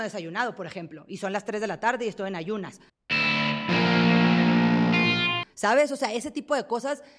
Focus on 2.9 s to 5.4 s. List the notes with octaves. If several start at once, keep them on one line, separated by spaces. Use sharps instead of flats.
D2 E4
D2 A#2 F3 A#3
F4